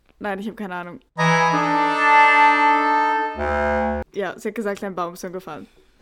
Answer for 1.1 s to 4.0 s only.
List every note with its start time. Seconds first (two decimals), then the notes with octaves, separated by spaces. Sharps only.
1.18 E3 D#5 G#5 A#5
1.53 D4 D#4 A4
3.37 D2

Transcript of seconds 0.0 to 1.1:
Nein, ich habe keine Ahnung.